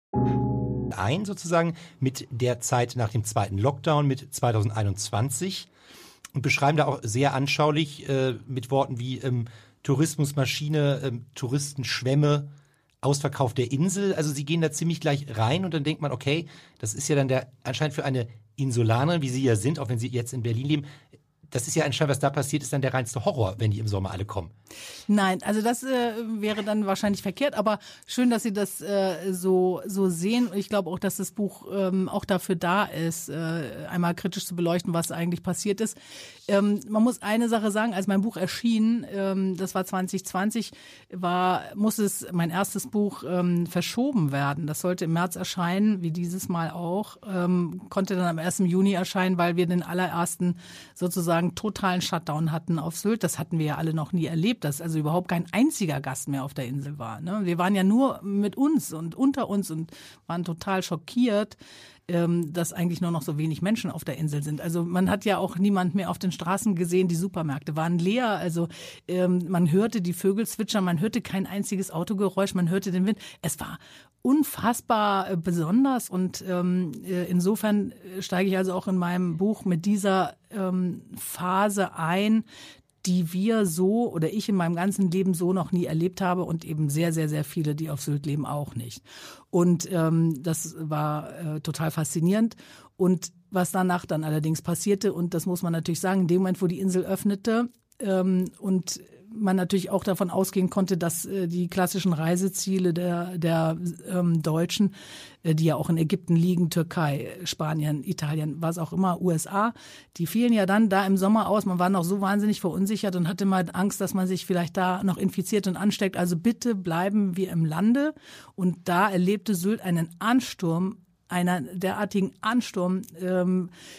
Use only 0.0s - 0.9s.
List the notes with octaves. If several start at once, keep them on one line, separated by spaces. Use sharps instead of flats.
C#2 B2 G3 G#5